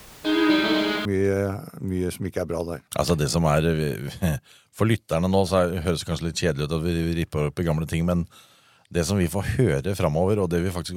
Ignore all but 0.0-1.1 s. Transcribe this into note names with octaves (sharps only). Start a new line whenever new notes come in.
G#3 D#4
E4
D#4
G3
A3
G#3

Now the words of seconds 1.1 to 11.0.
mye, mye som ikke er bra der. Altså det som er For lytterne nå så høres det kanskje litt kjedelig ut at vi ripper opp i gamle ting, men det som vi får høre framover, og det vi faktisk